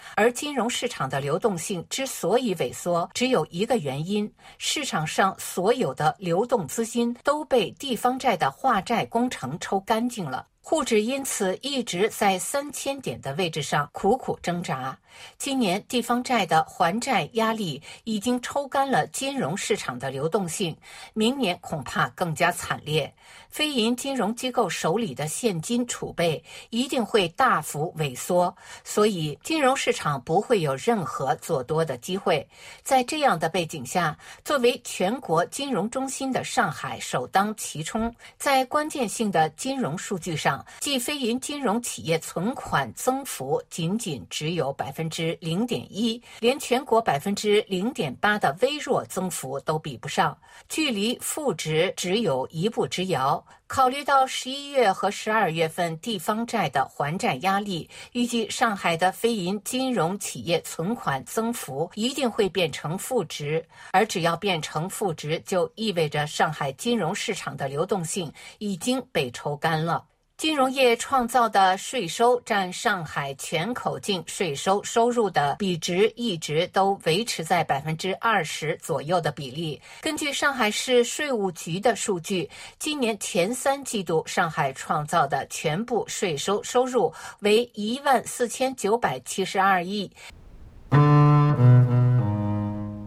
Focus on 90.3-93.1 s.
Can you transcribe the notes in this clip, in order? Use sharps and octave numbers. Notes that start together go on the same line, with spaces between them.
D3
B2
B2
G#2